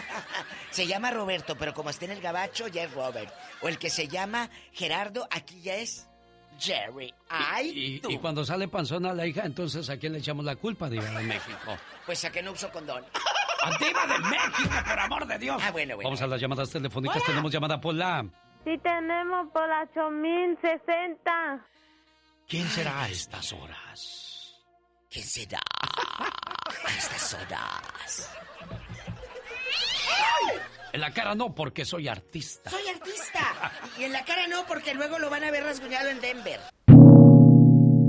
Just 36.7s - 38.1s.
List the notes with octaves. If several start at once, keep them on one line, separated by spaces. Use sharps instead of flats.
B2 D#3 A#3 C#4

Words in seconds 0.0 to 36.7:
se llama Roberto, pero como está en el gabacho ya es Robert. O el que se llama Gerardo, aquí ya es Jerry. Ay, Y, tú. y cuando sale panzona la hija, entonces ¿a quién le echamos la culpa, Diva de México? Pues a que no uso condón. ¡A Diva de México, por amor de Dios! Ah, bueno, bueno. Vamos a las llamadas telefónicas. Tenemos llamada por la... Sí tenemos por la 8060. ¿Quién será a estas horas? ¿Quién será a estas horas? En la cara no, porque soy artista. Soy artista. Y en la cara no, porque luego lo van a ver rasguñado en Denver.